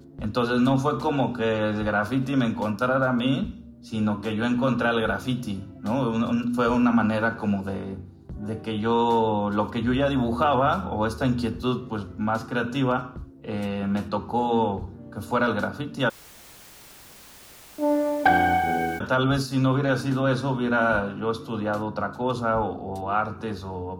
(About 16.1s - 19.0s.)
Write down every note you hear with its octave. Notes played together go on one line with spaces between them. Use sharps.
D4
F2 F#5 G6
E2